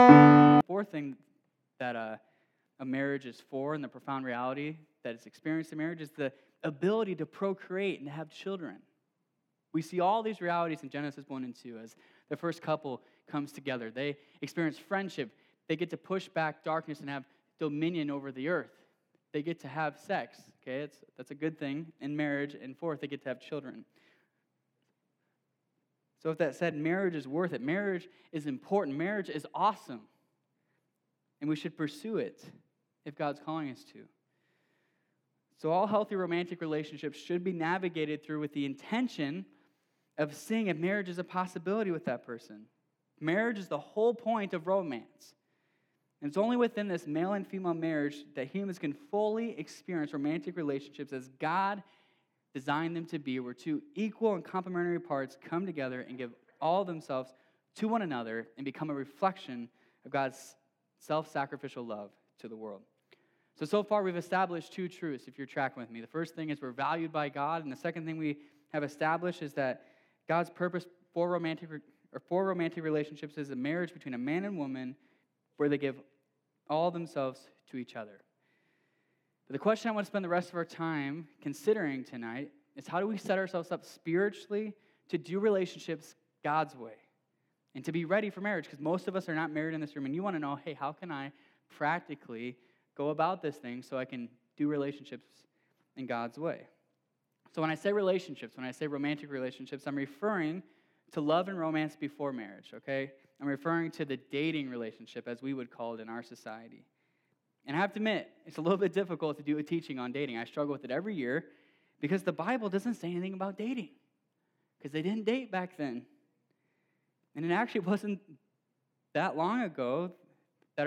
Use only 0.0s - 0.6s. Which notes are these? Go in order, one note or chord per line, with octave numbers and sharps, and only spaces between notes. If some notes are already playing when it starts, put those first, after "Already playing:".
Already playing: B3
D3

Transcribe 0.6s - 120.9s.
fourth thing that uh, a marriage is for and the profound reality that is experienced in marriage is the ability to procreate and to have children. We see all these realities in Genesis 1 and 2 as the first couple comes together. They experience friendship. They get to push back darkness and have dominion over the earth. They get to have sex. Okay, it's, that's a good thing in marriage. And fourth, they get to have children. So, with that said, marriage is worth it, marriage is important, marriage is awesome, and we should pursue it if God's calling us to. So, all healthy romantic relationships should be navigated through with the intention of seeing if marriage is a possibility with that person. Marriage is the whole point of romance. And it's only within this male and female marriage that humans can fully experience romantic relationships as God designed them to be, where two equal and complementary parts come together and give all themselves to one another and become a reflection of God's self sacrificial love to the world. So, so far, we've established two truths if you're tracking with me. The first thing is we're valued by God, and the second thing we have established is that God's purpose for romantic, or for romantic relationships is a marriage between a man and woman where they give all themselves to each other. But the question I want to spend the rest of our time considering tonight is how do we set ourselves up spiritually to do relationships God's way and to be ready for marriage? Because most of us are not married in this room, and you want to know hey, how can I practically go about this thing so I can do relationships in God's way? So, when I say relationships, when I say romantic relationships, I'm referring to love and romance before marriage, okay? I'm referring to the dating relationship, as we would call it in our society. And I have to admit, it's a little bit difficult to do a teaching on dating. I struggle with it every year because the Bible doesn't say anything about dating, because they didn't date back then. And it actually wasn't that long ago that